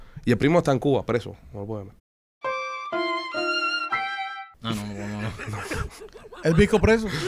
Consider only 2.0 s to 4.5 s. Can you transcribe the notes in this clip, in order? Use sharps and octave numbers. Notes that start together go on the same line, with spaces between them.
C5 D6
E4 F4 C6
D#4 F4 F6
G5 E6 B6 C7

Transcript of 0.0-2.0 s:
Y el primo está en Cuba, preso. No lo puede ver.